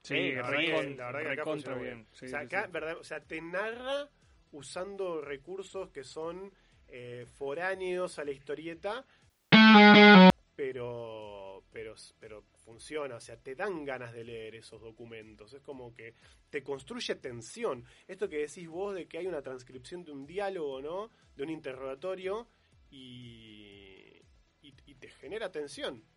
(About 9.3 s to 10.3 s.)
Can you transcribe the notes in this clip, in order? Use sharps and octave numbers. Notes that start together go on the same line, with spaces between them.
A3
G#3
G#3
F#3